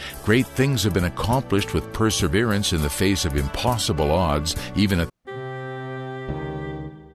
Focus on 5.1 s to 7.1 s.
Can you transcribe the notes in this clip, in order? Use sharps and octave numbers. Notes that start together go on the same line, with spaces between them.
C3 C4 G4
C#2 D#3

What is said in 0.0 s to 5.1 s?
Great things have been accomplished with perseverance in the face of impossible odds, even at